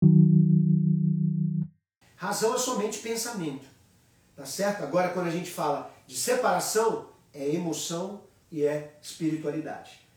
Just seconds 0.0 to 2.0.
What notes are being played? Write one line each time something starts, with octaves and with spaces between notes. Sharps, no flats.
D#3 F#3